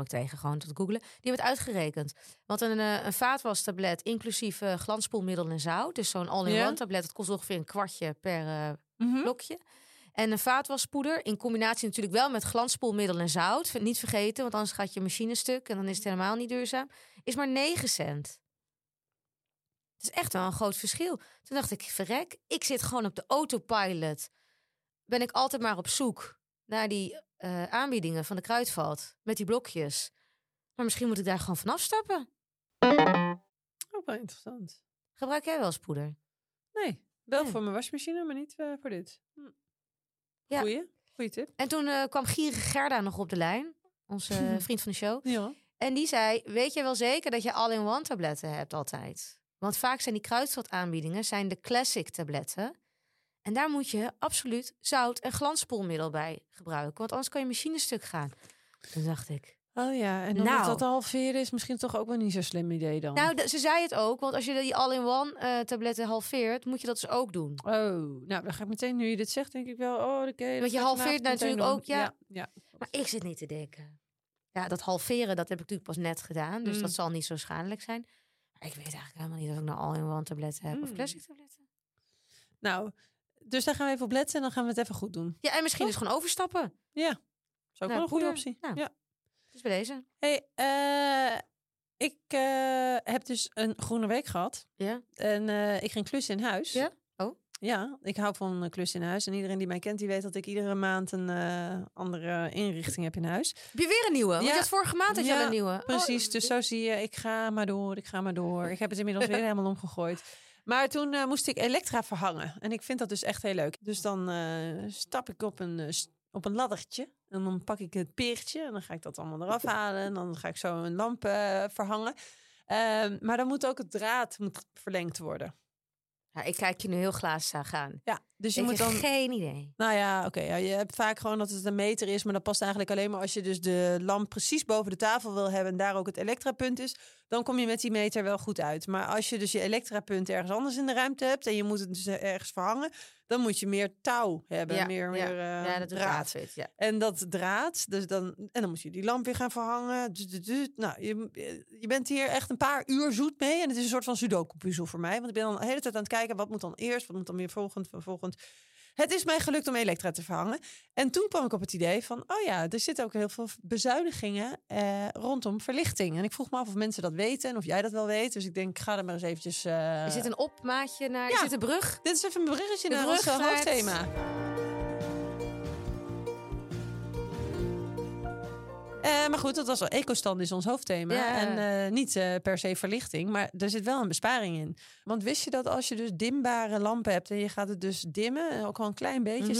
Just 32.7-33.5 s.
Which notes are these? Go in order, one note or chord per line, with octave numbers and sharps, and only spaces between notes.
B3
D4
D#3
F#3
F3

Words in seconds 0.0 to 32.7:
ik tegen gewoon te googelen. Die hebben het uitgerekend. Want een, uh, een vaatwastablet, inclusief uh, glanspoelmiddel en zout, dus zo'n all-in-one yeah. tablet, dat kost ongeveer een kwartje per mm -hmm. blokje. En een vaatwaspoeder, in combinatie natuurlijk wel met glanspoelmiddel en zout, niet vergeten, want anders gaat je machine stuk en dan is het helemaal niet duurzaam, is maar 9 cent. Het is echt wel een groot verschil. Toen dacht ik, verrek, ik zit gewoon op de autopilot ben ik altijd maar op zoek naar die uh, aanbiedingen van de kruidvat met die blokjes. Maar misschien moet ik daar gewoon vanaf stappen.